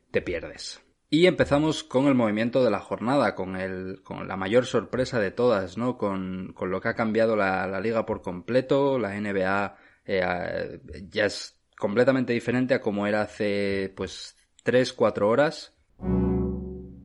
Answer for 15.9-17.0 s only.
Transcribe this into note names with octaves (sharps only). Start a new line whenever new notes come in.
C#2 B2 F#3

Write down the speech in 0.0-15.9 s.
te pierdes. Y empezamos con el movimiento de la jornada, con, el, con la mayor sorpresa de todas, ¿no? Con, con lo que ha cambiado la, la, liga por completo, la NBA eh, ya es completamente diferente a como era hace pues 3, 4 horas,